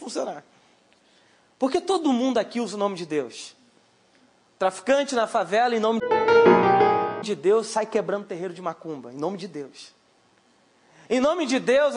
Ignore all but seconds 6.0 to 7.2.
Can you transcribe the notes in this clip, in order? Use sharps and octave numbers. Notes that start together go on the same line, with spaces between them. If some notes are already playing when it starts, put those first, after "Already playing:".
Already playing: B4
A4
A#4
B2 F#3 G#4
G4
G#4